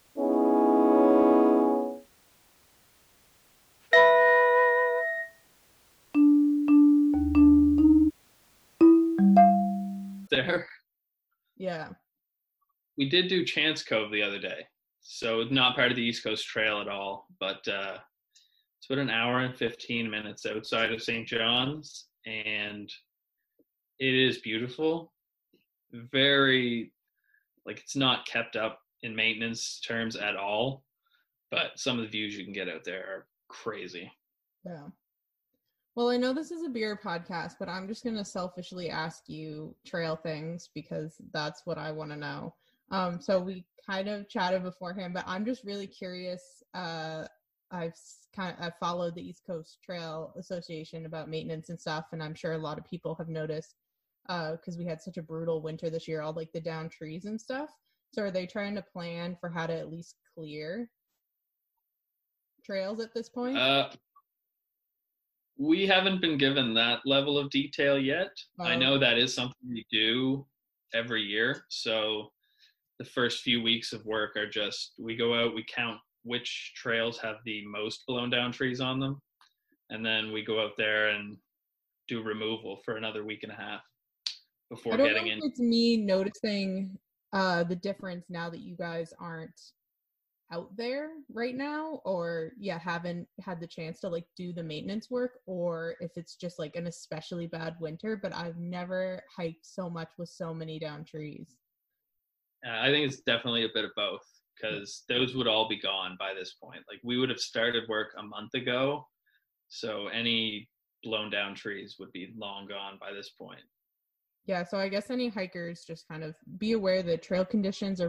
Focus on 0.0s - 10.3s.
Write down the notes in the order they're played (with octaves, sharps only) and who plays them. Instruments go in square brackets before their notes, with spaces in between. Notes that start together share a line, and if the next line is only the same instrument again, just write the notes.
[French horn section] B3 C#4 D#4 E4 G#4 C#5
[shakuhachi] B4 [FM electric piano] E5 A#6
[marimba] D4
D4
D#2
D4
D#4
E4
G3
F5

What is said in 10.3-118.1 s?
there. yeah. We did do Chance Cove the other day, so not part of the East Coast Trail at all, but uh, it's about an hour and fifteen minutes outside of St. John's, and it is beautiful. Very like it's not kept up in maintenance terms at all, but some of the views you can get out there are crazy. Yeah. Well, I know this is a beer podcast, but I'm just going to selfishly ask you trail things because that's what I want to know. Um, so we kind of chatted beforehand, but I'm just really curious. Uh, I've kind of I've followed the East Coast Trail Association about maintenance and stuff, and I'm sure a lot of people have noticed because we had such a brutal winter this year, all like the down trees and stuff. So are they trying to plan for how to at least clear trails at this point? Uh, we haven't been given that level of detail yet. I Oh. know that is something we do every year. So the first few weeks of work are just we go out, we count which trails have the most blown down trees on them, and then we go out there and do removal for another week and a half before I don't getting know in. if it's me noticing uh, the difference now that you guys aren't out there right now or yeah haven't had the chance to like do the maintenance work or if it's just like an especially bad winter but i've never hiked so much with so many down trees uh, i think it's definitely a bit of both because those would all be gone by this point like we would have started work a month ago so any blown down trees would be long gone by this point yeah so i guess any hikers just kind of be aware that trail conditions are